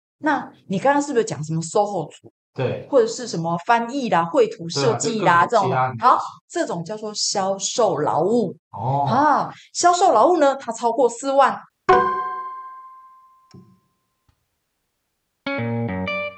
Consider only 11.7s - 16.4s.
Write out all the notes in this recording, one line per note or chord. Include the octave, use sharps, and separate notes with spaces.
F#4 B4 C6 G6
C#4
A#2
F#2
D5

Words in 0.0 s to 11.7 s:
那你刚刚是不是讲什么 SOHO 族？对，或者是什么翻译啦、绘图设计啦、这种好，这种叫做销售劳务哦，啊。销售劳务呢，它超过四万。